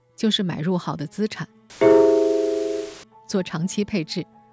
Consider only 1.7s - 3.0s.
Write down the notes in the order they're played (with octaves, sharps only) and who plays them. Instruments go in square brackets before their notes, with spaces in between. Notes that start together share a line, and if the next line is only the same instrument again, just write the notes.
[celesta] E4 G4 G#4 C5 E5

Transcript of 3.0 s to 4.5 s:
做长期配置，